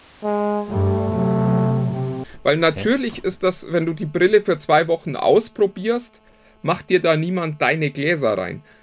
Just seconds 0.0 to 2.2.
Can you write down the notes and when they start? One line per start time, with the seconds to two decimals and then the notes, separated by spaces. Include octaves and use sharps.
0.24 G#3
0.69 G2 G3 A3
1.12 C3 F#3
1.90 C3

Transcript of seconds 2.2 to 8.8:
Weil natürlich Hä? ist das, wenn du die Brille für zwei Wochen ausprobierst, macht dir da niemand deine Gläser rein.